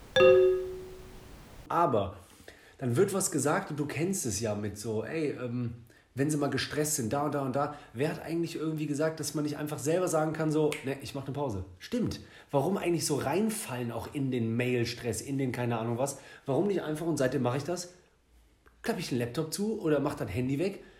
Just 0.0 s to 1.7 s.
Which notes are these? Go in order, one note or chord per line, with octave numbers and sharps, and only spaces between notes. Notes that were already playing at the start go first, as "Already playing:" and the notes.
F#4 C5